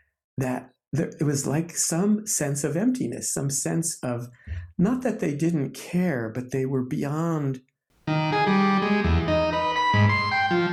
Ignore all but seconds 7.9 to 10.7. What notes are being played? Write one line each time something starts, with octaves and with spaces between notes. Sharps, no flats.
D#3
G#4
G3
G#3
E2
D#4
B4
B5
G#2
C6
G5
F3